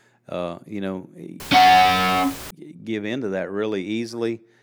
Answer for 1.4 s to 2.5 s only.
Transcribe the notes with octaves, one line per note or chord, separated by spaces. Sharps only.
C#4 F#5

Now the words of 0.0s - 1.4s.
uh, you know,